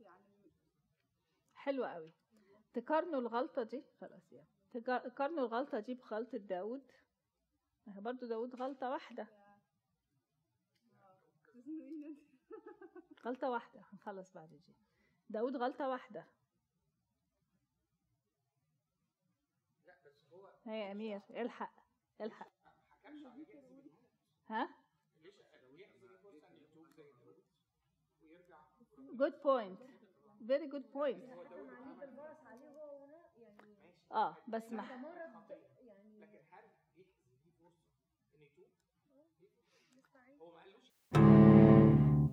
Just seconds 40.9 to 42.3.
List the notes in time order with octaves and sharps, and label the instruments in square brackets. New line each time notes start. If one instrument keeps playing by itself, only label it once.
[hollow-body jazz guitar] D2 [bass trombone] A2 [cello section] C3 G#3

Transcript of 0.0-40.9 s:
يعني. حلوة قوي. تقارنوا الغلطة دي خلاص يا تقا- تقارنوا الغلطة دي بغلطة داود. ما هي برضه داود غلطة واحدة. غلطة واحدة. هنخلص بعد دي. داود غلطة واحدة. لا بس هو هي أمير. الحق. الحق. ها؟ ليش ويرجع good point. هو هو ولا يعني ماشي آه بس ما يعني لكن هل يحسن دي فرصه ان يتوب؟ هو ما قالوش